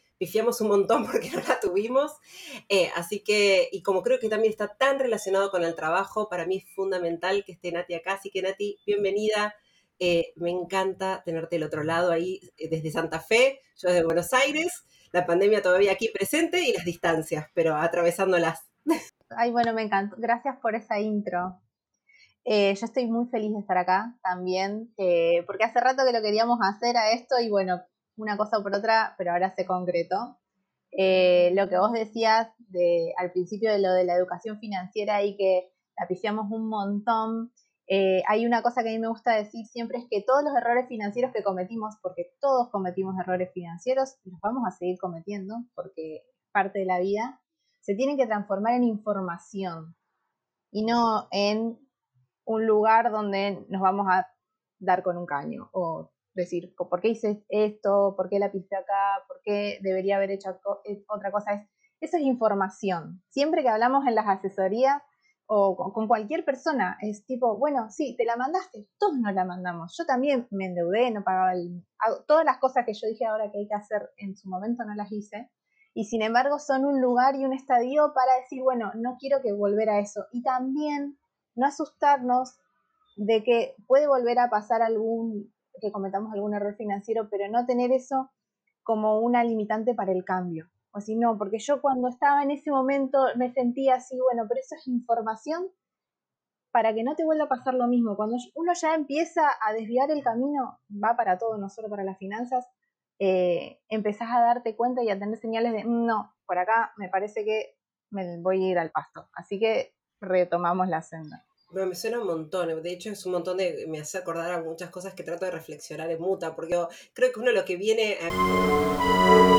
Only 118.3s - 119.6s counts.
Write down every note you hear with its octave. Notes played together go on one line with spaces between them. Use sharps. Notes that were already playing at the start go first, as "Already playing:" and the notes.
Already playing: F#2 C6
D3
F#2
F#2 B5
D3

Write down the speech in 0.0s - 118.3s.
pifiamos un montón porque no la tuvimos. Eh, así que, y como creo que también está tan relacionado con el trabajo, para mí es fundamental que esté Nati acá. Así que Nati, bienvenida. Eh, me encanta tenerte del otro lado ahí eh, desde Santa Fe, yo desde Buenos Aires, la pandemia todavía aquí presente y las distancias, pero atravesándolas. Ay, bueno, me encantó. Gracias por esa intro. Eh, yo estoy muy feliz de estar acá también, porque hace rato que lo queríamos hacer a esto y bueno, una cosa por otra, pero ahora se concretó. lo que vos decías de, al principio de lo de la educación financiera y que la pifiamos un montón, eh, hay una cosa que a mí me gusta decir siempre es que todos los errores financieros que cometimos, porque todos cometimos errores financieros, los vamos a seguir cometiendo porque es parte de la vida, se tienen que transformar en información y no en un lugar donde nos vamos a dar con un caño o decir, ¿por qué hice esto? ¿Por qué la piste acá? ¿Por qué debería haber hecho eh, otra cosa? eso es información. Siempre que hablamos en las asesorías, o con cualquier persona. Es tipo, bueno, sí, te la mandaste, todos nos la mandamos. Yo también me endeudé, no pagaba el, todas las cosas que yo dije ahora que hay que hacer en su momento no las hice. Y sin embargo son un lugar y un estadio para decir, bueno, no quiero que volver a eso. Y también no asustarnos de que puede volver a pasar algún, que cometamos algún error financiero, pero no tener eso como una limitante para el cambio o si no, porque yo cuando estaba en ese momento me sentía así, bueno, pero eso es información para que no te vuelva a pasar lo mismo. Cuando uno ya empieza a desviar el camino, va para todo, no solo para las finanzas, eh, empezás a darte cuenta y a tener señales de, mm, no, por acá me parece que me voy a ir al pasto. Así que retomamos la senda. Me suena un montón, de hecho es un montón de, me hace acordar a muchas cosas que trato de reflexionar en muta, porque creo que uno lo que viene a